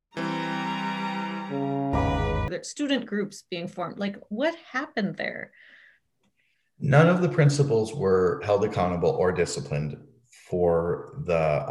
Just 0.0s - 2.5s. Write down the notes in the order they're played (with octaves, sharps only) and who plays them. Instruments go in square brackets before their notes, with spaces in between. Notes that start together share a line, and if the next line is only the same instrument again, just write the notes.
[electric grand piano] E3 C4 [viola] G3 A#5
[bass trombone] C#3
[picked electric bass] G1 D#2 G#2 [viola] B4 [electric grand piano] A#5 B5 D6